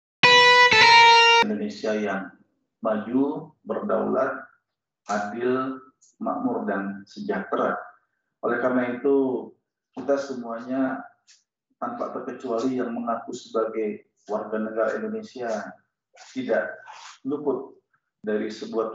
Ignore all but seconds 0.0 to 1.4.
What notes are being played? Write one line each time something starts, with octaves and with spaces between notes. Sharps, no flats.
B4
A4
A#4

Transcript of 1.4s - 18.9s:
Indonesia yang maju, berdaulat, adil, makmur, dan sejahtera. Oleh karena itu, kita semuanya tanpa terkecuali yang mengaku sebagai warga negara Indonesia tidak luput dari sebuah